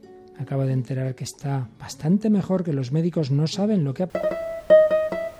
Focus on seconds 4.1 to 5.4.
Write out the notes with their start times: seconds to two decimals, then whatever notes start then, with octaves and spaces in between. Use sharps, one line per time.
4.15 E5
4.23 D#5
4.31 E5
4.70 D#5
4.91 D#5
5.12 E5